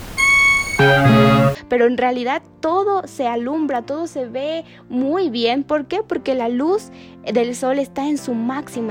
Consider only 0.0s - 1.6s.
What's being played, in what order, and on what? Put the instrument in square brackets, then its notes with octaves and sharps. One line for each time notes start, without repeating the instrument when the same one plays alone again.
[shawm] C#6 [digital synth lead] C#7
[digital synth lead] C#3 [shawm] G5
[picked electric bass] B2 A3 [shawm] G#4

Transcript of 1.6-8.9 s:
pero en realidad todo se alumbra, todo se ve muy bien. ¿Por qué? Porque la luz del sol está en su máximo